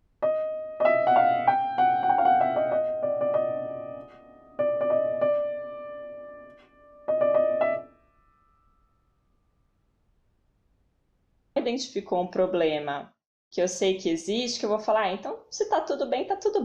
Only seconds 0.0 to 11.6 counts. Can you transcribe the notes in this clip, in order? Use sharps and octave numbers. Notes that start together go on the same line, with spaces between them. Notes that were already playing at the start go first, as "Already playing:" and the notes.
D#5
D#5
E5
F#5
F5
G5
F#5
F#5
G5
F5
F#5
E5
D#5
D#5
D5
D5
D#5
D5
D5
D#5
D5
D#5
D5
D#5
E5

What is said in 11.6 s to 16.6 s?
identificou um problema que eu sei que existe, que eu vou falar, ah, então se tá tudo bem, tá tudo